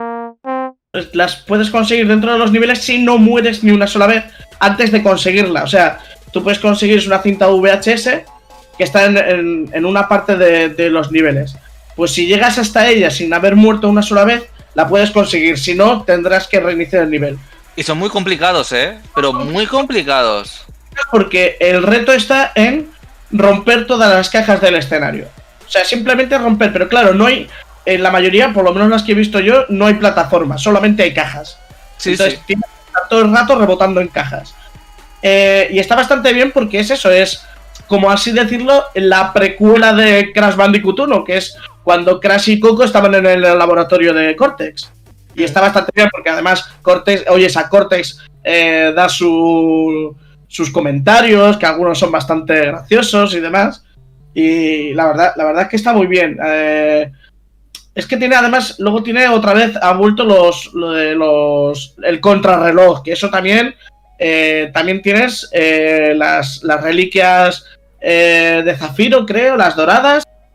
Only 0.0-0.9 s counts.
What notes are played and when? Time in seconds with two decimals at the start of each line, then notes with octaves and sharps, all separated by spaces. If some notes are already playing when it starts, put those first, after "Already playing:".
Already playing: A#3
0.46 C4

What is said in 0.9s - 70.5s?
las puedes conseguir dentro de los niveles si no mueres ni una sola vez antes de conseguirla. O sea, tú puedes conseguir una cinta VHS que está en, una parte de, de los niveles. Pues si llegas hasta ella sin haber muerto una sola vez, la puedes conseguir. Si no, tendrás que reiniciar el nivel. Y son muy complicados, ¿eh? Pero muy complicados. Porque el reto está en romper todas las cajas del escenario. O sea, simplemente romper, pero claro, no hay, en la mayoría, por lo menos las que he visto yo, no hay plataformas, solamente hay cajas. Sí, Entonces, tienes que estar todo el rato rebotando en cajas. Eh, y está bastante bien porque es eso, es como así decirlo, la precuela de Crash Bandicoot 1, que es cuando Crash y Coco estaban en el laboratorio de Cortex. Y está bastante bien porque además Cortex, oyes a Cortex eh, da sus comentarios, que algunos son bastante graciosos y demás. Y la verdad, la verdad es que está muy bien. Eh, es que tiene además, luego tiene otra vez, ha vuelto los, lo de los el contrarreloj, que eso también, eh, también tienes las, las, reliquias de zafiro, creo, las doradas